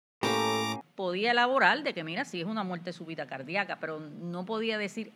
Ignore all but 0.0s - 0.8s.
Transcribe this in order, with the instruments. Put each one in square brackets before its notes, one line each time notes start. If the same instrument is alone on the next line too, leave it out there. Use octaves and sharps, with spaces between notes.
[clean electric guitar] A2 [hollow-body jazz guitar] A#3 C#4 G4 [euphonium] A4 [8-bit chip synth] A#5 D6